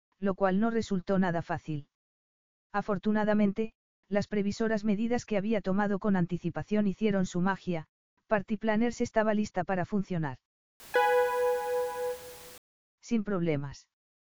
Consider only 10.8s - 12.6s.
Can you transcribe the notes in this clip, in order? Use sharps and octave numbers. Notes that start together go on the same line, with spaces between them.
B4 G#5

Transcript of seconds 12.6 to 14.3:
Sin problemas.